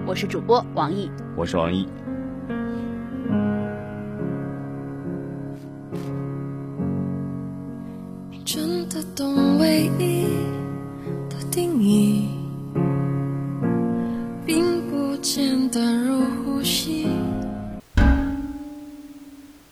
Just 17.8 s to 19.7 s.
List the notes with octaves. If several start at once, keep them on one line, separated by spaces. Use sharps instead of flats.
C#4 D4